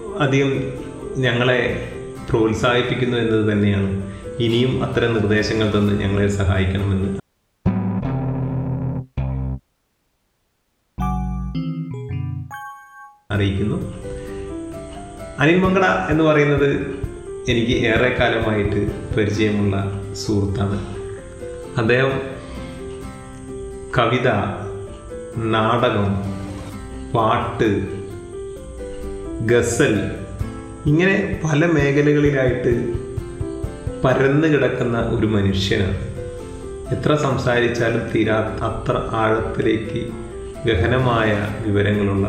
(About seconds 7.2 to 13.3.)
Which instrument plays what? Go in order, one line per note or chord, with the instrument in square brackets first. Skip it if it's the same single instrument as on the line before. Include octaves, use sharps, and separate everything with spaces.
[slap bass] G#2 F#3 G3 B3
E1 C3
C2
[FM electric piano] A#1 C#3 F#3 F#5 G#5 D6
D#3 E3 C4
B2 G#4
F#2 B2 D3
G#5 C#6 G6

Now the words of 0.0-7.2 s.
അധികം ഞങ്ങളെ പ്രോത്സാഹിപ്പിക്കുന്നു എന്നത് തന്നെയാണ്. ഇനിയും അത്തരം നിർദ്ദേശങ്ങൾ തന്ന് ഞങ്ങളെ സഹായിക്കണമെന്ന്